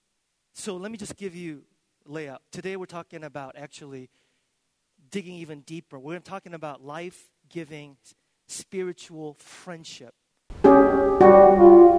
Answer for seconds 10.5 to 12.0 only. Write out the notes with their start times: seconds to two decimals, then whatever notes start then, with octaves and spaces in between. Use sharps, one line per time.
10.64 C#4 G4 G#4
11.21 G3 F#4
11.59 F4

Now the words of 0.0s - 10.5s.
so let me just give you layout. Today we're talking about actually digging even deeper. We're talking about life giving spiritual friendship.